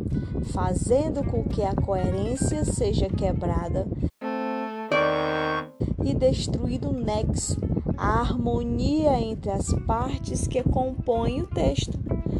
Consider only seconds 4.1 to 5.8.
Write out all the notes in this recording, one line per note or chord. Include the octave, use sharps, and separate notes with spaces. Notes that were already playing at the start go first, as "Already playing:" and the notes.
A3 C4
E2 D#3 C4 D5 C#6 G6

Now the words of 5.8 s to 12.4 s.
e destruído o nexo, a harmonia entre as partes que compõem o texto.